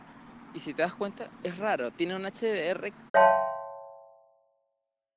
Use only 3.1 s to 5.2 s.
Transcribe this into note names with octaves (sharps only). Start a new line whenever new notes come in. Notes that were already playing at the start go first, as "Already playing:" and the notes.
C#5 E5 F5 G5 A5 C6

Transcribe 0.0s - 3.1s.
y si te das cuenta, es raro. Tiene un HDR